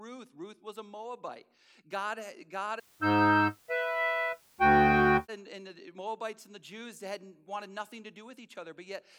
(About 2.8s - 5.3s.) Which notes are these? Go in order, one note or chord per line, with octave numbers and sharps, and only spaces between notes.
G#2 D#4 E6 G6
B4 E5
D2 F#4 G5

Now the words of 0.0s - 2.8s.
Ruth. Ruth was a Moabite. God, God